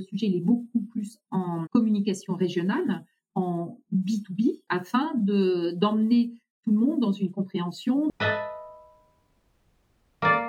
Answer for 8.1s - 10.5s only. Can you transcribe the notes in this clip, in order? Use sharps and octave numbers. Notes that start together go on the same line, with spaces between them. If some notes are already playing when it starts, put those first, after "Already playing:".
B4 D#5 E5 A5
A#3 D5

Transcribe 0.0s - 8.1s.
sujet il est beaucoup plus en communication régionale en B2B afin de d'emmener tout le monde dans une compréhension,